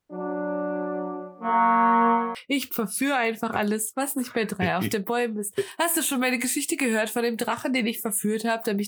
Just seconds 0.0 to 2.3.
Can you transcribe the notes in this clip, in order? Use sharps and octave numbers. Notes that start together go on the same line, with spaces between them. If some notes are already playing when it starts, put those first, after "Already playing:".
F#3 D4
F#3 A#3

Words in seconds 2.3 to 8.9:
Ich verführe einfach alles, was nicht bei drei auf den Bäumen ist. Hast du schon meine Geschichte gehört von dem Drachen, den ich verführt habe, der mich